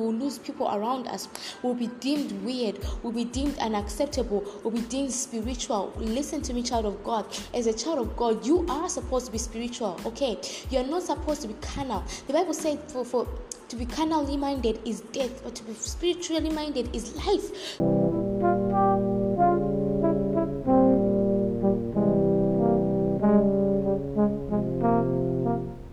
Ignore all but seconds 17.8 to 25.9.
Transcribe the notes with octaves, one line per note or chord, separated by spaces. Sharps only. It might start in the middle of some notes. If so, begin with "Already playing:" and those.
Already playing: C3 E3 G3
A#2 G3 E4
F4
G4
C#3 G3 F4
E4
E4
A#2 G3 C4
G3
C3 E3 G3 G#3
A#3
C#3 G3 G#3
G3
G#3
C3 F3 G#3
A#3
A#3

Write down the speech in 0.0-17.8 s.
will lose people around us. We'll be deemed weird. We'll be deemed unacceptable. We'll be deemed spiritual. Listen to me, child of God. As a child of God, you are supposed to be spiritual. Okay, you're not supposed to be carnal. The Bible said for for to be carnally minded is death, but to be spiritually minded is life.